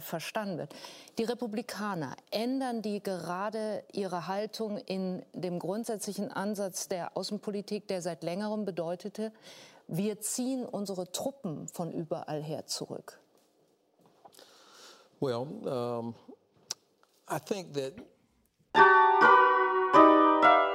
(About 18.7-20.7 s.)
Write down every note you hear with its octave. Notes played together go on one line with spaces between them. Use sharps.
F#4 G4 A5 A#5
F#4 A#4 B4 B5
D#4 G4 D5 B5
E5 F5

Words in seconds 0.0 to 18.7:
verstanden wird. Die Republikaner, ändern die gerade ihre Haltung in dem grundsätzlichen Ansatz der Außenpolitik, der seit längerem bedeutete, wir ziehen unsere Truppen von überall her zurück? Well, um, I think that